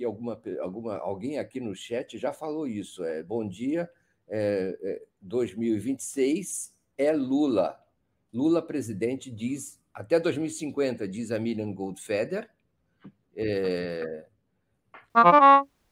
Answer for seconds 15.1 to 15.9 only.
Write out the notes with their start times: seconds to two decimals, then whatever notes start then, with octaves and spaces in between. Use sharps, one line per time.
15.16 A#3
15.24 F3
15.32 D4
15.41 C#4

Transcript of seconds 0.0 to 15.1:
alguma, alguma, alguém aqui no chat já falou isso. É, bom dia, é, 2026 é, é Lula. Lula presidente diz até 2050, diz a Miriam Goldfeder. É,